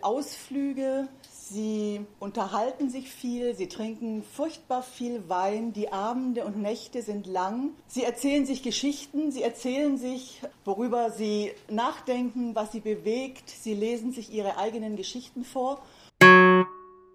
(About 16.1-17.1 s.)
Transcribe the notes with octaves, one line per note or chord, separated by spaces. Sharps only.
F#3